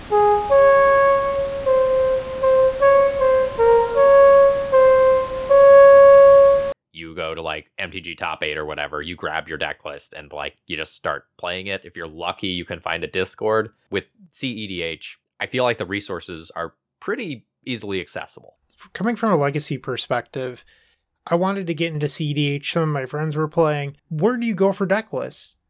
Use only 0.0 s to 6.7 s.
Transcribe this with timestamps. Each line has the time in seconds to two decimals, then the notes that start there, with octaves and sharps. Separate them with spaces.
0.12 G#4
0.51 C#5
1.67 C5
2.42 C5
2.82 C#5
3.20 C5
3.59 A#4
3.97 C#5
4.73 C5
5.51 C#5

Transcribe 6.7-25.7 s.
you go to like mtg top 8 or whatever you grab your deck list and like you just start playing it. If you're lucky you can find a discord with cedh I feel like the resources are pretty easily accessible. Coming from a legacy perspective, I wanted to get into CEDH. Some of my friends were playing. Where do you go for deck lists?